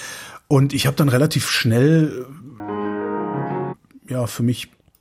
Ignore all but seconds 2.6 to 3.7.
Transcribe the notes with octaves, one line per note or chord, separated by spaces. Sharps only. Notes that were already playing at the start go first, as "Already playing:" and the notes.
Already playing: G#2
G#3
D#4
A#4
F3
C#3
F#3